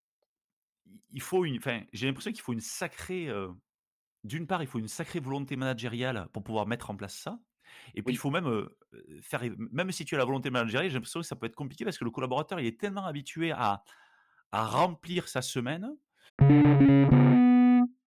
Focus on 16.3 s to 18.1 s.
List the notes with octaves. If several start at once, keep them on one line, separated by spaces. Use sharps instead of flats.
C#3
D4
C#3
C#4
C#3
C#3 B3